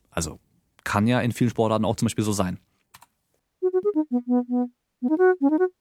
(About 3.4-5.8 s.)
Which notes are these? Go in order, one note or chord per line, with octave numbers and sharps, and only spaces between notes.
F#4
F#4
G#4
D#4
B3
B3
B3
B3
D#4
F#4
C#4
D#4
F#4